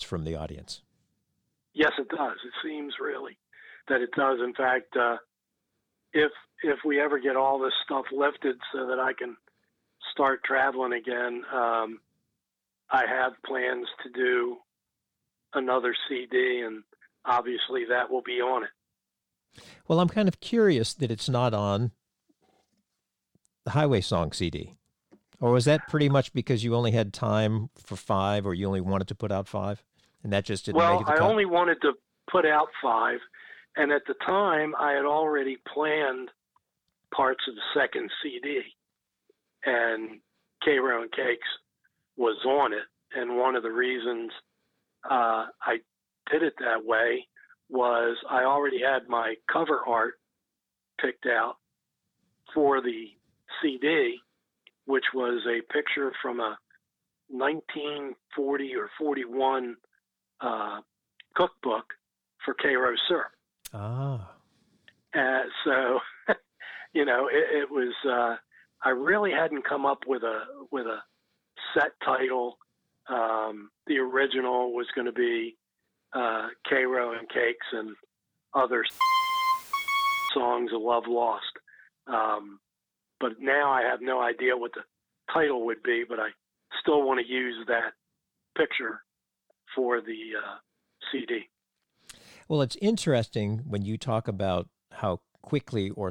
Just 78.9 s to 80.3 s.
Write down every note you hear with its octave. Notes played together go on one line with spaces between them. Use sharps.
C6
C#6
C#6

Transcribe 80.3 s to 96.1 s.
songs of love lost. Um, but now I have no idea what the title would be, but I still want to use that picture for the uh, CD. Well, it's interesting when you talk about how quickly or